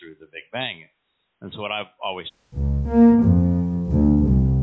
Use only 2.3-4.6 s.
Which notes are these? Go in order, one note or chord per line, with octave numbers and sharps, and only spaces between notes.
C#2
A#3
F2
D2
C2